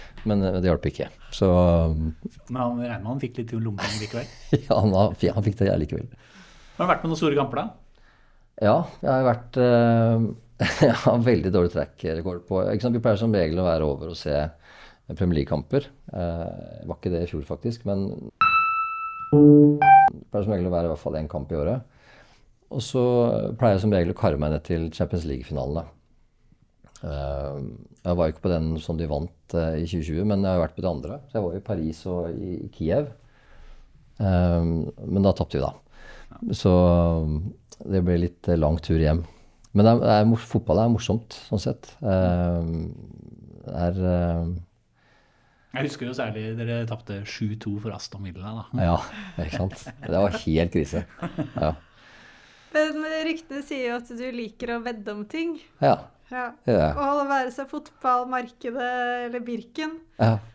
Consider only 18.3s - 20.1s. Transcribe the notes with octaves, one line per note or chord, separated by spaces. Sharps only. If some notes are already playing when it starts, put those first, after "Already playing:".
E6
D3
G5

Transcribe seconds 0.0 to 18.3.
Men eh, det hjalp ikke. Så Men han regner med han fikk litt lommepenger likevel. ja, han, har- han fikk det likevel. Har du vært med noen store kamper, da? Ja, jeg har vært eh, Jeg har veldig dårlig track-rekord på? Vi pleier som regel å være over og se Premier League-kamper. Eh, var ikke det i fjor, faktisk, men